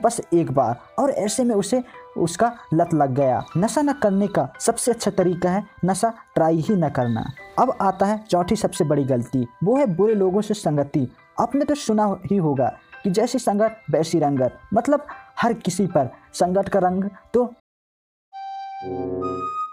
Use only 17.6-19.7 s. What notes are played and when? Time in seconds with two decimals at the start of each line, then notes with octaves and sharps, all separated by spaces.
18.33 G5
18.82 F#2 C3
19.22 D#6